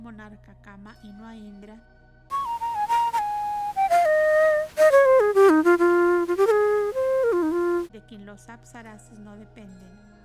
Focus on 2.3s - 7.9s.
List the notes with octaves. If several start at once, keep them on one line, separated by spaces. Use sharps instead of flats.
C#6
A#5
A#5
G#5
A#5
A#5
G#5
G5
F5
D#5
D#5
C#5
C5
G#4
G4
D#4
F4
F4
F4
G4
A#4
G#4
C5
A#4
F4
D#4
F4